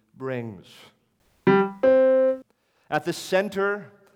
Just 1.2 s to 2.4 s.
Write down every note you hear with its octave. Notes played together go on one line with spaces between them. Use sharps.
G3
C4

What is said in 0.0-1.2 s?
brings.